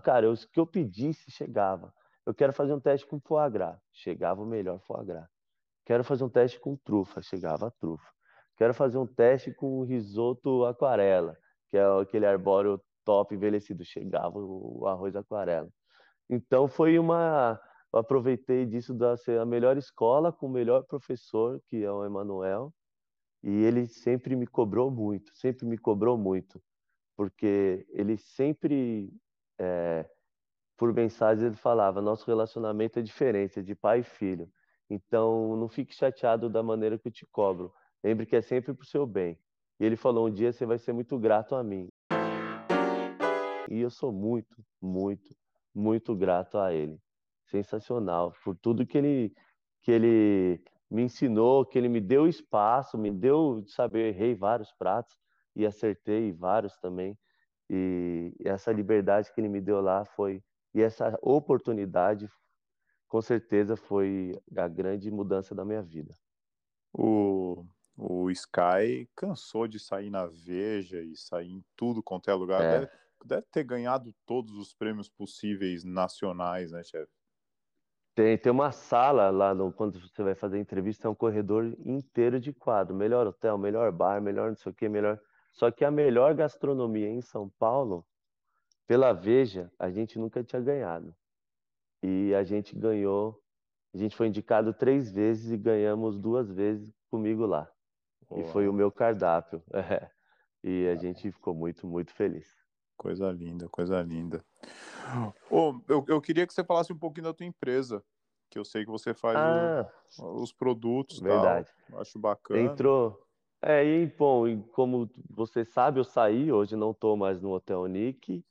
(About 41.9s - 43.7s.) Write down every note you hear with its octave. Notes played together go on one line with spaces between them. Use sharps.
G#1 E3 A3 F#4 C5
F#3 A#3 C#4 D4 F4 G4
D4 G4 G#4 B4 E5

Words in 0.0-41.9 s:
Cara, o que eu pedisse, chegava. Eu quero fazer um teste com foie gras. Chegava o melhor foie gras. Quero fazer um teste com trufa. Chegava a trufa. Quero fazer um teste com risoto aquarela, que é aquele arbóreo top envelhecido. Chegava o arroz aquarela. Então foi uma. Eu aproveitei disso da ser a melhor escola com o melhor professor, que é o Emanuel, e ele sempre me cobrou muito, sempre me cobrou muito, porque ele sempre por mensagem ele falava: nosso relacionamento é diferente, é de pai e filho. Então, não fique chateado da maneira que eu te cobro. Lembre que é sempre para o seu bem. E ele falou: um dia você vai ser muito grato a mim.